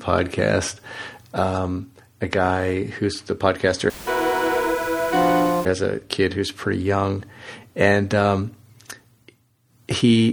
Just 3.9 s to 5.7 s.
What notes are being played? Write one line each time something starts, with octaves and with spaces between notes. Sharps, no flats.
B3 E4 F#4 A#4 B4 A#5
E5
F3 B3 D4 F4 F#4 F#5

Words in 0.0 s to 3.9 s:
podcast. Um, a guy who's the podcaster